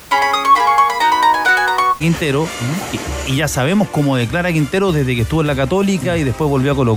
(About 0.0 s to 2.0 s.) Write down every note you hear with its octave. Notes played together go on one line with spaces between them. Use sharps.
C#4 G#4 B5
B5
D#6
C#6
A#3 D#4 G#4 B5
C#6
C#6
B5
B3 D#4 F#4 A#5
B5
A#5
G#5
B3 F#4 F#5
G#5
A#5
C#6